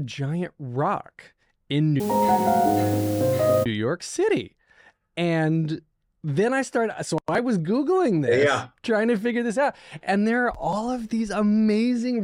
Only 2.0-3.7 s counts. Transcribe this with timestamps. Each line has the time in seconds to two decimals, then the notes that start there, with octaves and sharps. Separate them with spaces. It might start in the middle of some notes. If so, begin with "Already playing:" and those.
Already playing: G#3
2.10 C4 A#5
2.29 F#5
2.38 F#3
2.46 F5
2.65 G#2
2.93 C4
3.21 C3 C5
3.39 D#5
3.49 C4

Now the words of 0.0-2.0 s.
giant rock in New